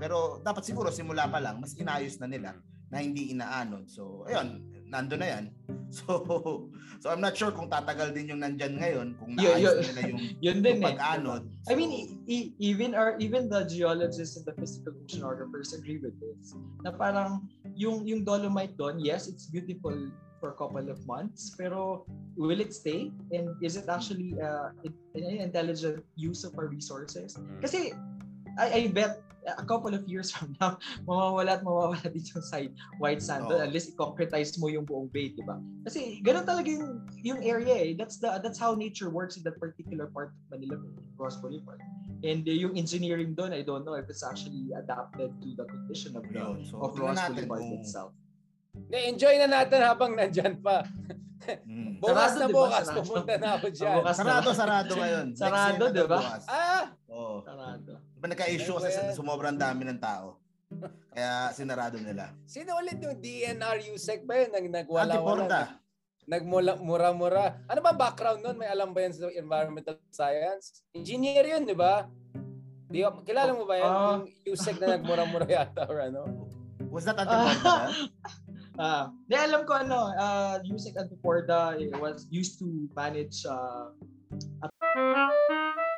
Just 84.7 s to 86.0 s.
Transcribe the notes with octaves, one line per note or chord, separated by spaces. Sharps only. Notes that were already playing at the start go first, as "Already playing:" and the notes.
E5
C4
C#4
D5
D#4
E5